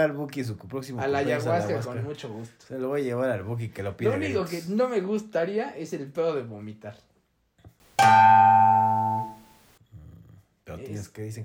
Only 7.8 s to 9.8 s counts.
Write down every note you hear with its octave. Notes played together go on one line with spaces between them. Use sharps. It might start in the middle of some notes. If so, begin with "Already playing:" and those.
A2 G5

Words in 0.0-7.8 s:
al buki su próximo A la ayahuasca con mucho gusto. Se lo voy a llevar al buki que lo pide. Lo único que no me gustaría es el pedo de vomitar.